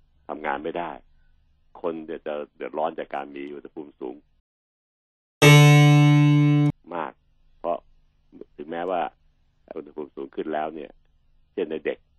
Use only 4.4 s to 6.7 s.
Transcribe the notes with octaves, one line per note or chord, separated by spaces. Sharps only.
D3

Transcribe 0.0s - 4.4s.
ทำงานไม่ได้คนเนี่ยจะเดือดร้อนจากการมีอุณหภูมิสูง